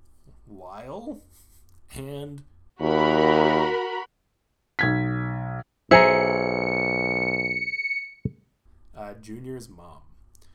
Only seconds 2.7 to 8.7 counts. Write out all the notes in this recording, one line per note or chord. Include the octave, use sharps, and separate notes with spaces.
D#2 F#4 A#4 B5
B1 G#6 B6
B1 G#4 C5 E5 G#5 A#5 C#7